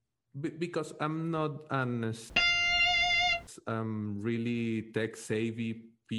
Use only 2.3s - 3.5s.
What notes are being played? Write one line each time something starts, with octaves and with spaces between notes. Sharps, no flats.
F5